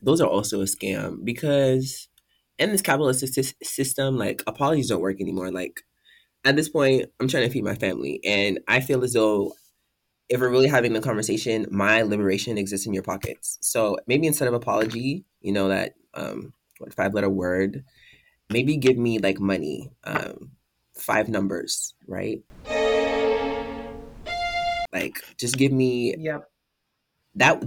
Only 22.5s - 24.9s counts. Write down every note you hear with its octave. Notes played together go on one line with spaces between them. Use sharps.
A#3 C#4 A4 D#5
F5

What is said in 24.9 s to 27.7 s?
Like just give me Yep. that.